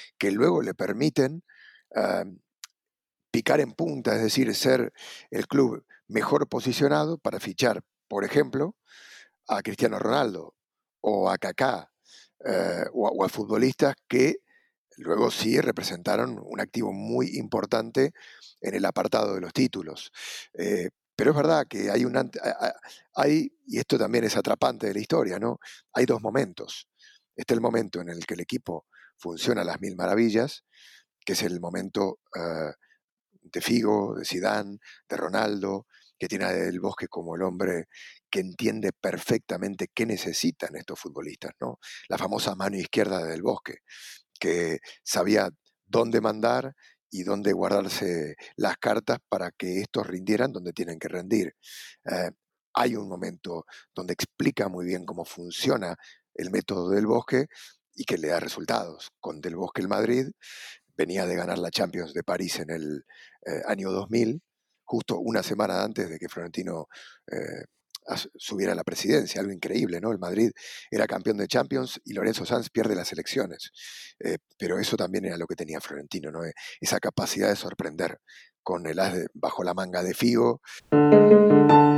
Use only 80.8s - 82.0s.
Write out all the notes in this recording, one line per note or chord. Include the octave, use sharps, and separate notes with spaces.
D3
G#3
G#3
D3
D3 A5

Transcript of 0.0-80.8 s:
que luego le permiten picar en punta, es decir, ser el club mejor posicionado para fichar, por ejemplo, a Cristiano Ronaldo o a Kaká eh, o, a futbolistas que luego sí representaron un activo muy importante en el apartado de los títulos. Eh, pero es verdad que hay un hay, y esto también es atrapante de la historia, ¿no? Hay dos momentos. Este es el momento en el que el equipo funciona a las mil maravillas, que es el momento eh, de Figo, de Sidán, de Ronaldo, que tiene a Del Bosque como el hombre que entiende perfectamente qué necesitan estos futbolistas, ¿no? La famosa mano izquierda de Del Bosque, que sabía dónde mandar y dónde guardarse las cartas para que estos rindieran donde tienen que rendir. Eh, hay un momento donde explica muy bien cómo funciona el método del bosque y que le da resultados. Con Del Bosque el Madrid venía de ganar la Champions de París en el eh, año 2000, justo una semana antes de que Florentino eh, subiera a la presidencia, algo increíble, ¿no? El Madrid era campeón de Champions y Lorenzo Sanz pierde las elecciones. Eh, pero eso también era lo que tenía Florentino, ¿no? Esa capacidad de sorprender con el as bajo la manga de Figo,